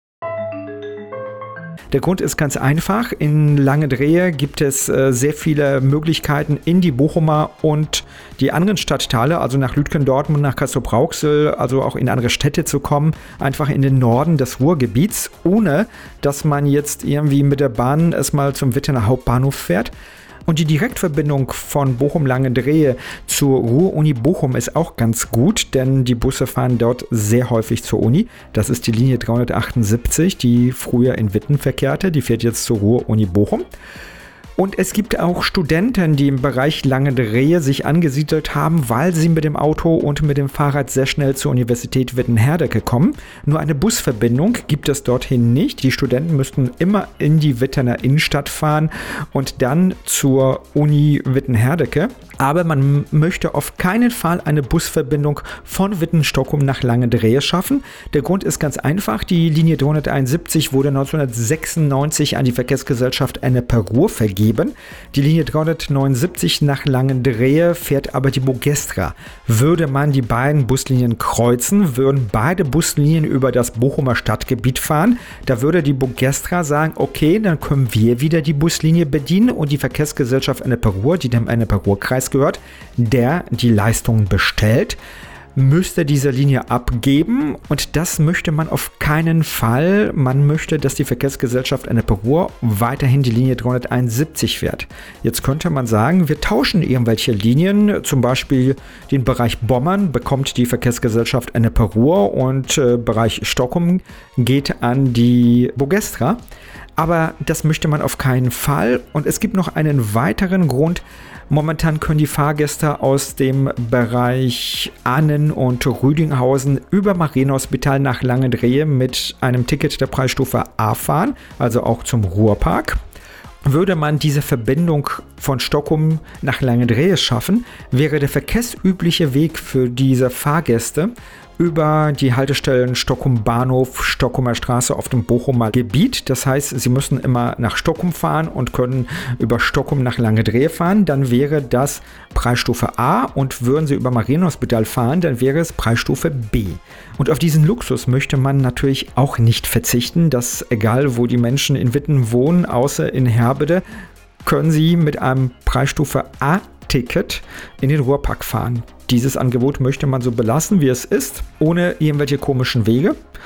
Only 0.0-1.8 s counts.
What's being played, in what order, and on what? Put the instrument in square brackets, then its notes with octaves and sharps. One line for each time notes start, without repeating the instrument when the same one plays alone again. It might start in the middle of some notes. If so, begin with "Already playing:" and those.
[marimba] G#2 [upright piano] E5
[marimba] G#3
D4
G#4
G#4
G#3
[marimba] A2 [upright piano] C5
[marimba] A2
A2
E3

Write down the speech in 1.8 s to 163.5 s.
Der Grund ist ganz einfach. In Langendrehe gibt es äh, sehr viele Möglichkeiten in die Bochumer und die anderen Stadtteile, also nach Lütgen, Dortmund, nach Kassel-Brauxel, also auch in andere Städte zu kommen, einfach in den Norden des Ruhrgebiets, ohne dass man jetzt irgendwie mit der Bahn erstmal zum Wittener Hauptbahnhof fährt. Und die Direktverbindung von Bochum-Langendrehe zur Ruhr-Uni Bochum ist auch ganz gut, denn die Busse fahren dort sehr häufig zur Uni. Das ist die Linie 378, die früher in Witten verkehrte. Die fährt jetzt zur Ruhr-Uni Bochum. Und es gibt auch Studenten, die im Bereich Langendrehe sich angesiedelt haben, weil sie mit dem Auto und mit dem Fahrrad sehr schnell zur Universität Wittenherdecke kommen. Nur eine Busverbindung gibt es dorthin nicht. Die Studenten müssten immer in die Wittener Innenstadt fahren und dann zur Uni Wittenherdecke aber man möchte auf keinen Fall eine Busverbindung von Wittenstockholm nach Langendrehe schaffen. Der Grund ist ganz einfach, die Linie 371 wurde 1996 an die Verkehrsgesellschaft Ennepe Ruhr vergeben. Die Linie 379 nach Langendrehe fährt aber die Bogestra. Würde man die beiden Buslinien kreuzen, würden beide Buslinien über das Bochumer Stadtgebiet fahren. Da würde die Bogestra sagen, okay, dann können wir wieder die Buslinie bedienen und die Verkehrsgesellschaft Ennepe Ruhr, die dem Ennepe Ruhr-Kreis Kreis gehört, der die Leistungen bestellt, müsste diese Linie abgeben und das möchte man auf keinen Fall. Man möchte, dass die Verkehrsgesellschaft eine Ruhr weiterhin die Linie 371 fährt. Jetzt könnte man sagen, wir tauschen irgendwelche Linien, zum Beispiel den Bereich Bommern bekommt die Verkehrsgesellschaft eine Ruhr und äh, Bereich Stockholm geht an die Bogestra. Aber das möchte man auf keinen Fall. Und es gibt noch einen weiteren Grund. Momentan können die Fahrgäste aus dem Bereich Annen und Rüdinghausen über Marienhospital nach Langendrehe mit einem Ticket der Preisstufe A fahren, also auch zum Ruhrpark. Würde man diese Verbindung von Stockholm nach Langendrehe schaffen, wäre der verkehrsübliche Weg für diese Fahrgäste über die Haltestellen Stockholm Bahnhof, Stockholmer Straße auf dem Bochumer Gebiet. Das heißt, Sie müssen immer nach Stockholm fahren und können über Stockholm nach Langendrehe fahren. Dann wäre das Preisstufe A und würden Sie über Marienhospital fahren, dann wäre es Preisstufe B. Und auf diesen Luxus möchte man natürlich auch nicht verzichten, dass egal wo die Menschen in Witten wohnen, außer in Herbede, können Sie mit einem Preisstufe A Ticket in den Ruhrpark fahren. Dieses Angebot möchte man so belassen, wie es ist, ohne irgendwelche komischen Wege.